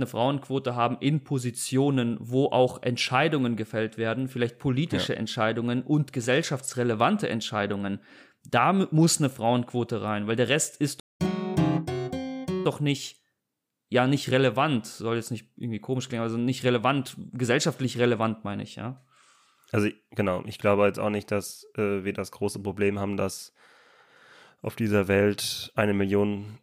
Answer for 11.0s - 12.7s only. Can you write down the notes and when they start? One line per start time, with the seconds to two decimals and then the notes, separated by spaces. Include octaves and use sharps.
11.21 F#3 G#3 F4 F#4
11.57 C#3 E3 F3 D#4 G4
11.87 C3 F#4
12.12 C4
12.48 F#3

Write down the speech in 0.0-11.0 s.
eine Frauenquote haben in Positionen, wo auch Entscheidungen gefällt werden, vielleicht politische ja. Entscheidungen und gesellschaftsrelevante Entscheidungen. Da muss eine Frauenquote rein, weil der Rest ist